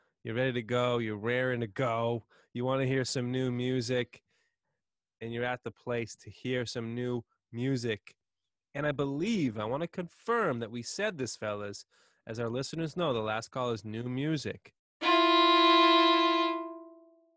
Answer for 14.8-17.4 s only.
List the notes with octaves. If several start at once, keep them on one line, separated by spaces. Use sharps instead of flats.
E4 F4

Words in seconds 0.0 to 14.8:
You're ready to go. You're raring to go. You want to hear some new music, and you're at the place to hear some new music. And I believe, I want to confirm that we said this, fellas. As our listeners know, the last call is new music.